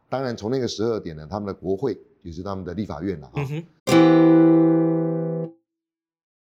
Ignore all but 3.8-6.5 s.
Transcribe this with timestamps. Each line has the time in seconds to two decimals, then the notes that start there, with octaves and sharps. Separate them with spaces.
3.87 E3 B3 G4 C5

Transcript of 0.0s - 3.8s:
当然从那个时候点呢，他们的国会也就是他们的立法院了哈嗯，哼